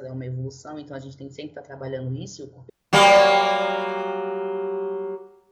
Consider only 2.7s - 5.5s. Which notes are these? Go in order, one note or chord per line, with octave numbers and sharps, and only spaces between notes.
F#3 G3 A#3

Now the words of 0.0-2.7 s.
é uma evolução, então a gente tem sempre estar tá trabalhando isso, e o corpo